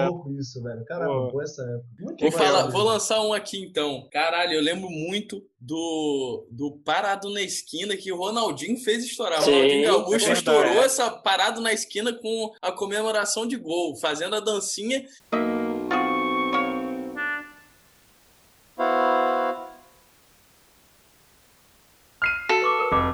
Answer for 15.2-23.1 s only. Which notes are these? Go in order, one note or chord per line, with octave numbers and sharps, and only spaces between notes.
B1 A#3 D#5 E5
C4 F4 F#4 G#4 C#6
A#3 C#5
D4
B3 E4 F#4 C5 F5
F6 C7 D#7
F#4 A4 F5 C6
B4 C#6 D6
A#4 B4
F1 F5 D6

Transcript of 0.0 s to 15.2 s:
essa louco isso, velho. Caramba, Boa. boa essa época. Muito Vou, falar, vou lançar um aqui então. Caralho, eu lembro muito do, do Parado na Esquina que o Ronaldinho fez estourar. O Sim, Ronaldinho Gaúcho é estourou essa Parado na Esquina com a comemoração de gol, fazendo a dancinha.